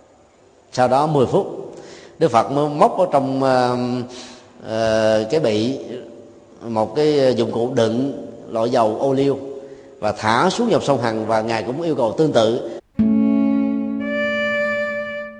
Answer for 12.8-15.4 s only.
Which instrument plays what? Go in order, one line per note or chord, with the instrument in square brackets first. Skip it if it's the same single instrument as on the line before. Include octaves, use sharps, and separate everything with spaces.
[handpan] A3 [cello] C#4
[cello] D5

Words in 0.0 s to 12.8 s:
Sau đó 10 phút đức phật mới móc ở trong uh, uh, cái bị một cái ờ, dụng cụ đựng loại dầu ô liu và thả xuống dòng sông hằng và ngài cũng yêu cầu tương tự.